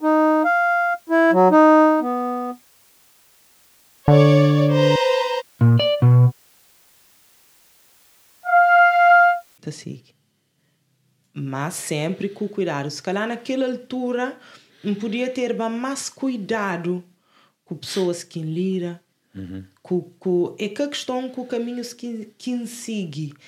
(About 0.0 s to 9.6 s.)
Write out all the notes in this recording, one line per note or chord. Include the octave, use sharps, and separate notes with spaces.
D#4
F5
E4
F#3
D#4
B3
D3 C#5 D5
B4 C5 A#5
A#2
D5
B2
F5